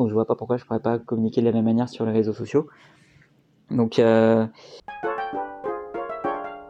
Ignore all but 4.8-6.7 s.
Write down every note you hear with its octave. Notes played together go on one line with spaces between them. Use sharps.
G#5
F4 A4 C#5 F#5
G5
D4 G4 B4
F4 G#4 C5
F4 A#4 C#5 F5
E5
D4 F4 G#4 C#5 G5
F5
F5